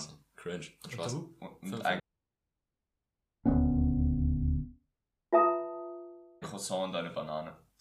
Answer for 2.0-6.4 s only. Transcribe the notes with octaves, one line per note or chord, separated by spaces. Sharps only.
D#1 D2 B3 C#4
F4 B4 E5 A5 A#5 D#6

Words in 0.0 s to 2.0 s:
so. cringe. Und, und Fünf ein.